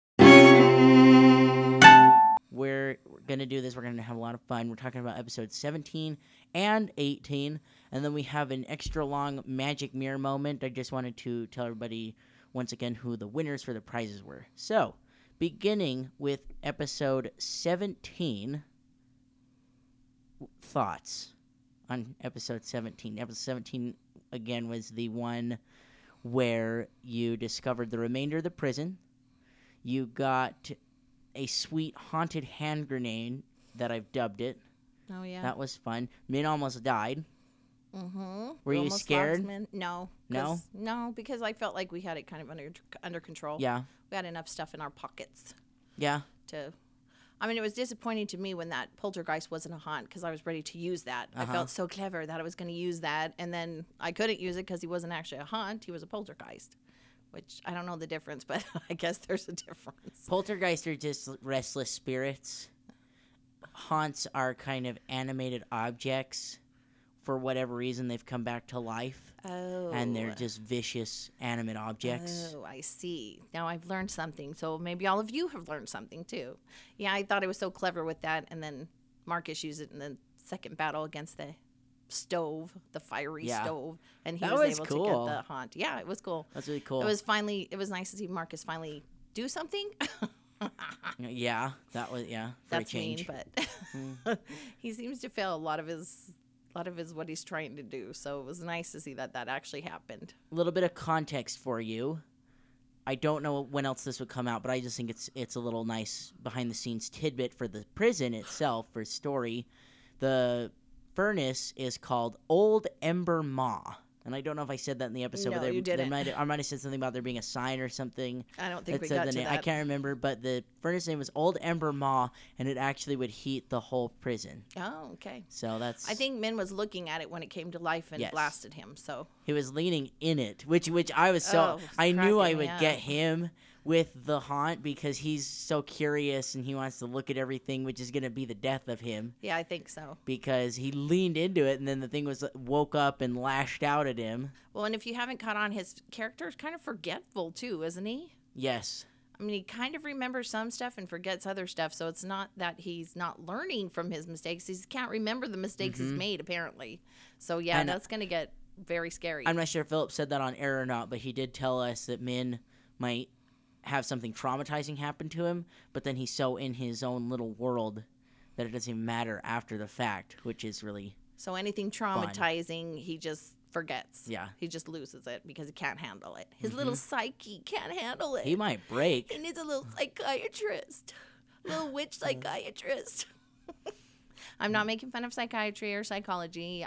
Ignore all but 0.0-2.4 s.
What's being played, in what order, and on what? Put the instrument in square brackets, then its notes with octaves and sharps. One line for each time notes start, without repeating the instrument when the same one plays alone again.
[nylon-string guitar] C3 F4 [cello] C#4 C#5
[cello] C4
[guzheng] F#5 A5